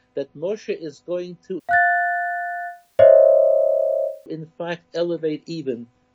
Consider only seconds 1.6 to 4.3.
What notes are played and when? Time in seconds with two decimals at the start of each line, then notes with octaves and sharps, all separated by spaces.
1.69 F5 F#6 A6
2.99 C5 C#5 D#5 E5